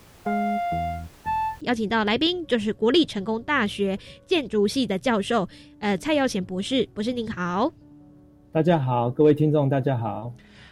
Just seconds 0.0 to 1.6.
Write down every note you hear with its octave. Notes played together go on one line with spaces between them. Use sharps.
G#3 F5
E2
E1 A5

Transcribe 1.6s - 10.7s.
邀请到来宾就是国立成功大学建筑系的教授，呃，蔡耀贤博士。博士您好。大家好，各位听众，大家好。